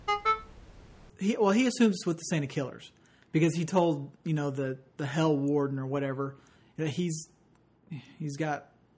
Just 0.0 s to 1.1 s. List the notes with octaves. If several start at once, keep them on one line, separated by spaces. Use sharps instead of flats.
G#4
A4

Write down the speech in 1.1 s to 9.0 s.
He, well, he assumes it's with the Saint of Killers because he told you know the the Hell Warden or whatever that he's he's got